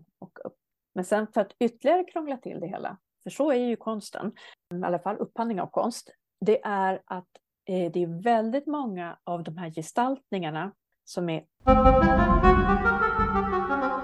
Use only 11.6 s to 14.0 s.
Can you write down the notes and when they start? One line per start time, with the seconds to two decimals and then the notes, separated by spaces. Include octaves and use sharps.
11.67 A3 C4
11.84 B3 C4
12.01 G3 E4
12.17 A3 F4
12.30 A#3
12.43 G#3 F#4
12.56 G3
12.68 G4
12.85 A#4
13.01 A4
13.18 G3 A4
13.35 G4
13.52 F#4
13.69 C#4
13.81 C4